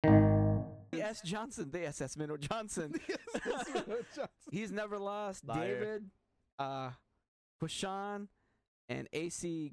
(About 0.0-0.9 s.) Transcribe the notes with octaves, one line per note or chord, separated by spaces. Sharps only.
G#1 D#3